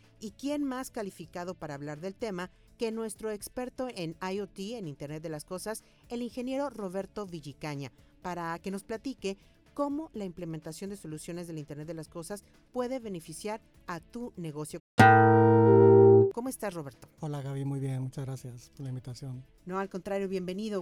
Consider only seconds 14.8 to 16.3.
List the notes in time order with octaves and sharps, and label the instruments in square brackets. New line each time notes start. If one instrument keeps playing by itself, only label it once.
[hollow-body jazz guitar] A2 [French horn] A#4
[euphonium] G4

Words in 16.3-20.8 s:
¿Cómo estás, Roberto? Hola, Gaby, muy bien, muchas gracias por la invitación. No, al contrario, bienvenido.